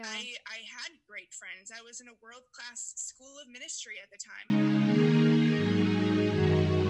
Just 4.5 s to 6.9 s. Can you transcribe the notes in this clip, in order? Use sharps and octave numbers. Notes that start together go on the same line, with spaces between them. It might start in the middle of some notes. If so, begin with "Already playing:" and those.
Already playing: C#3 G#3 D#4
D#3 A#3 D#4 G#4
G#2 F#3 D#4 G#4
F#2 D#3 G#3 F#4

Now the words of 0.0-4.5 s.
I, I had great friends. I was in a world class school of ministry at the time.